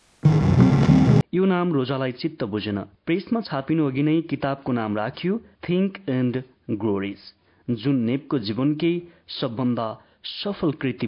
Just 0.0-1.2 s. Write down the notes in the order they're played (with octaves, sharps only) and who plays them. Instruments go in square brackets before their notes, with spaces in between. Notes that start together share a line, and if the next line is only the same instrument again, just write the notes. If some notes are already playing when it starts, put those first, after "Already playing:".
[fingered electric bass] A1 D#3
C2 F#2
B2 F#3 G3 C4
D1 C#2
D2 D#3 G3 C4
D1 B2 D#3 G#3